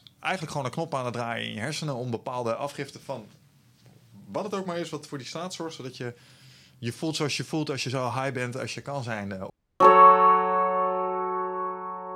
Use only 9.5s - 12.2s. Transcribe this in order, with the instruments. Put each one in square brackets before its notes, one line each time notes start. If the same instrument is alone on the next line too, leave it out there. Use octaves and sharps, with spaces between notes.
[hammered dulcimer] F#3 A4 C#5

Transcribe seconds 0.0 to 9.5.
eigenlijk gewoon een knop aan het draaien in je hersenen om bepaalde afgiften van wat het ook maar is wat voor die staat zorgt, zodat je je voelt zoals je voelt als je zo high bent als je kan zijn uh,